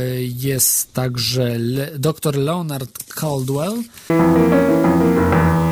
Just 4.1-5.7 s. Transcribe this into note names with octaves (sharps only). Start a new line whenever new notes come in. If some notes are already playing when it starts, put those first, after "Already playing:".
Already playing: E3
F2
A#3
C#4
E3
F2
A#3
F1
E2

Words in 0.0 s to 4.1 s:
jest także dr Leonard Caldwell,